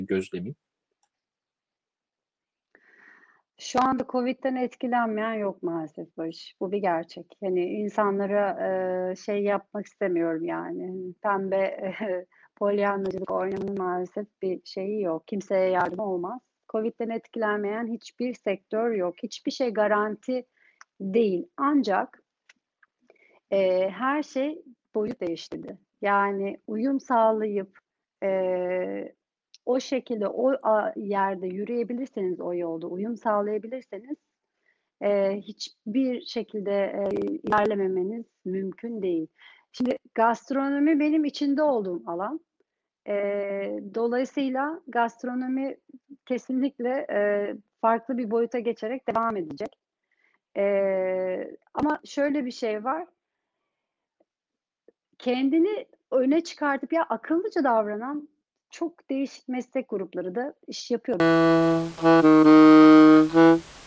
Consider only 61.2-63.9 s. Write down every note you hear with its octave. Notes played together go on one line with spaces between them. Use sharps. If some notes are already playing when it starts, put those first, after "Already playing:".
Already playing: E3
E3
D#3
D#3
E3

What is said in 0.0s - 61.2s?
gözlemin? Şu anda Covid'den etkilenmeyen yok maalesef Barış. Bu bir gerçek. Hani insanlara e, şey yapmak istemiyorum yani. Pembe e, polyanlacılık oynamanın maalesef bir şeyi yok. Kimseye yardım olmaz. Covid'den etkilenmeyen hiçbir sektör yok. Hiçbir şey garanti değil. Ancak e, her şey boyut değiştirdi. Yani uyum sağlayıp e, o şekilde o yerde yürüyebilirseniz o yolda uyum sağlayabilirseniz e, hiçbir şekilde e, ilerlememeniz mümkün değil. Şimdi gastronomi benim içinde olduğum alan. E, dolayısıyla gastronomi kesinlikle e, farklı bir boyuta geçerek devam edecek. E, ama şöyle bir şey var. Kendini öne çıkartıp ya akıllıca davranan çok değişik meslek grupları da iş yapıyor.